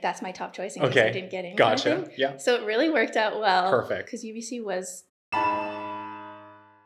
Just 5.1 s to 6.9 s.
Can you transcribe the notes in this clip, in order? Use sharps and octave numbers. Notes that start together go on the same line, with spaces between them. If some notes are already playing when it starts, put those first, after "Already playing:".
G#2 A5 B5 E7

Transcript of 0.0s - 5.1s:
that's my top choice in case. I didn't get in. Gotcha. Of yeah. So it really worked out well. Perfect. Because UBC was